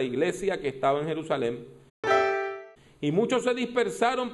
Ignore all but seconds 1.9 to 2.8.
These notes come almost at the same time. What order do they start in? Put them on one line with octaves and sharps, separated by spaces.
A4 G4 E5